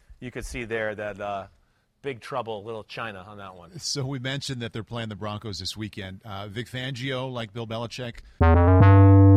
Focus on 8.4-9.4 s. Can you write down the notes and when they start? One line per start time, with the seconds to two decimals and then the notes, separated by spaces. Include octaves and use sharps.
8.41 E2
8.54 F2
8.68 F#2
8.80 G2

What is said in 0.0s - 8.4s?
you could see there that uh, big trouble, little China on that one. So we mentioned that they're playing the Broncos this weekend. Uh, Vic Fangio, like Bill Belichick,